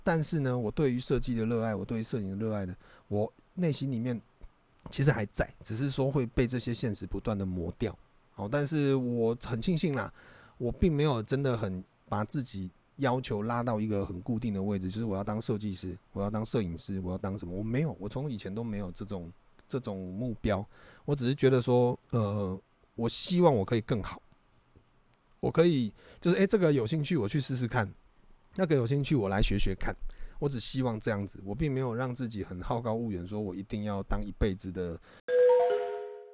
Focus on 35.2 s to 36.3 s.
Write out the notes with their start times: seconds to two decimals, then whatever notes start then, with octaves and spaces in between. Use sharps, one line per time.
35.28 B4
35.39 B4
35.49 A#5
35.60 F5
35.70 G#4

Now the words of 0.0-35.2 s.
但是呢，我对于设计的热爱，我对于摄影的热爱的，我内心里面其实还在，只是说会被这些现实不断的磨掉。好，但是我很庆幸啦，我并没有真的很把自己要求拉到一个很固定的位置，就是我要当设计师，我要当摄影师，我要当什么？我没有，我从以前都没有这种这种目标。我只是觉得说，呃，我希望我可以更好，我可以就是诶、这个有兴趣我去试试看，那个有兴趣我来学学看。我只希望这样子，我并没有让自己很好高骛远，说我一定要当一辈子的